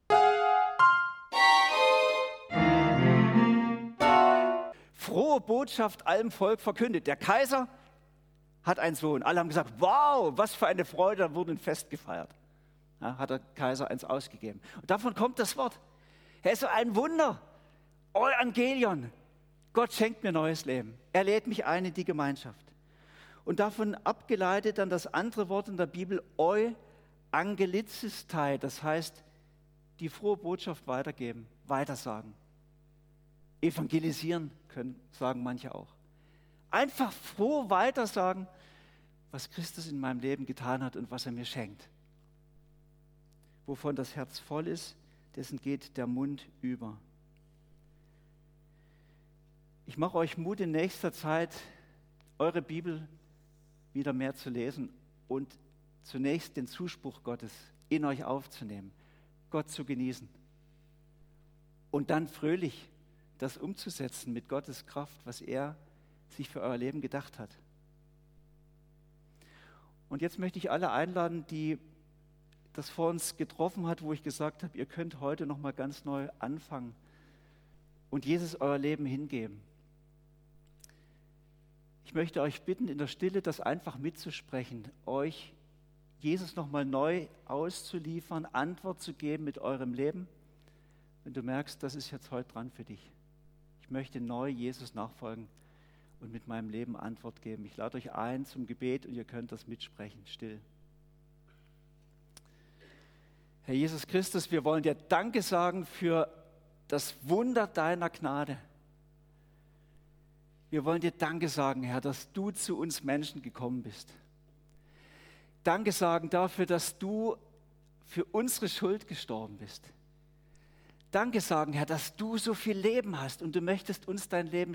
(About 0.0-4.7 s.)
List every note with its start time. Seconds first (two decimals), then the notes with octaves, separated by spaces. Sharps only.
0.10 G#4 F5 F#5
0.79 C6 F6
1.33 G5 A#5 C#6 B6
1.70 A4 C5 D#5 A5 C6 D#6
2.53 D2 D#3 E3 F5
2.95 C3 F3 A3
3.34 A#3
4.00 B3 F4 F#4 D5 E5 F#5 A5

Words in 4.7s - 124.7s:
frohe Botschaft allem Volk verkündet. Der Kaiser hat einen Sohn. Alle haben gesagt, wow, was für eine Freude, da wurde ein Fest gefeiert. Ja, hat der Kaiser eins ausgegeben. Und davon kommt das Wort. Er ist ein Wunder. Evangelion. Gott schenkt mir neues Leben. Er lädt mich ein in die Gemeinschaft. Und davon abgeleitet dann das andere Wort in der Bibel, Euangelizistei, das heißt die frohe Botschaft weitergeben, weitersagen. Evangelisieren können, sagen manche auch. Einfach froh weitersagen, was Christus in meinem Leben getan hat und was er mir schenkt. Wovon das Herz voll ist, dessen geht der Mund über. Ich mache euch Mut in nächster Zeit, eure Bibel wieder mehr zu lesen und zunächst den Zuspruch Gottes in euch aufzunehmen, Gott zu genießen und dann fröhlich das umzusetzen mit Gottes Kraft, was er sich für euer Leben gedacht hat. Und jetzt möchte ich alle einladen, die das vor uns getroffen hat, wo ich gesagt habe, ihr könnt heute noch mal ganz neu anfangen und Jesus euer Leben hingeben. Ich möchte euch bitten, in der Stille das einfach mitzusprechen, euch Jesus noch mal neu auszuliefern, Antwort zu geben mit eurem Leben, wenn du merkst, das ist jetzt heute dran für dich. Ich möchte neu Jesus nachfolgen und mit meinem Leben Antwort geben. Ich lade euch ein zum Gebet und ihr könnt das mitsprechen, still. Herr Jesus Christus, wir wollen dir Danke sagen für das Wunder deiner Gnade. Wir wollen dir Danke sagen, Herr, dass du zu uns Menschen gekommen bist. Danke sagen dafür, dass du für unsere Schuld gestorben bist. Danke sagen, Herr, dass du so viel Leben hast und du möchtest uns dein Leben